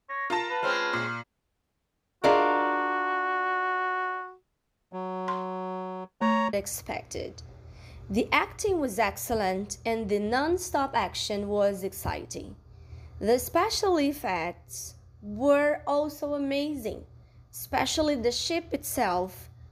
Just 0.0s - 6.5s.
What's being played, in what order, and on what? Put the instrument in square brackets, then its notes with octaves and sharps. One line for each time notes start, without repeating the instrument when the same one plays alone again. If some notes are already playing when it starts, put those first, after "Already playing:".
[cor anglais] C#5 [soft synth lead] A#6
[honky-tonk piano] F4 A5 [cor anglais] A#4
[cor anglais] B4
[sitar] G#3 C4 C#4 [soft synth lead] F6
[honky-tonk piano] A#2 C7
[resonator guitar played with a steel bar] D4 F4 A#4 [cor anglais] F#4 [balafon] G#4 D5 D#5
[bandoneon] F#3
[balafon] C6
[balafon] A3 [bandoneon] C#5 A#5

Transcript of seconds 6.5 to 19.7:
expected. The acting was excellent and the non stop action was exciting. The special effects were also amazing, especially the ship itself,